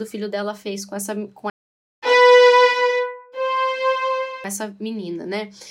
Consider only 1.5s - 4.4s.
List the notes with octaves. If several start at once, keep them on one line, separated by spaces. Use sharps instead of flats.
B4
C5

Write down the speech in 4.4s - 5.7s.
essa menina, né?